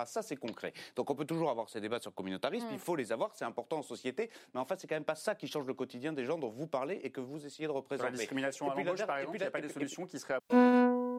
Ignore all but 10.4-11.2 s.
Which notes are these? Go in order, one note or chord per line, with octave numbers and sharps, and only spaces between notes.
B3